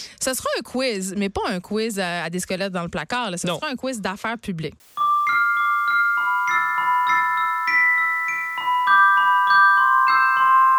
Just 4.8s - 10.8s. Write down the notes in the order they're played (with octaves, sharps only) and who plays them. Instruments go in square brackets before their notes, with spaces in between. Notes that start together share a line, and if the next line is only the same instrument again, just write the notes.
[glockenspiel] D6
F6 C7
D6
F6 C7
B5
E6 A6 C7
B5
E6 A6 C7
E6
B6 D7
E6
B6 D7
B5
D6 G6
B5
D6 G6
C6
E6 G6 C7 E7
C6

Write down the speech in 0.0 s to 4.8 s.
Ce sera un quiz, mais pas un quiz à, à des squelettes dans le placard. là. Ce Non. sera un quiz d'affaires publiques.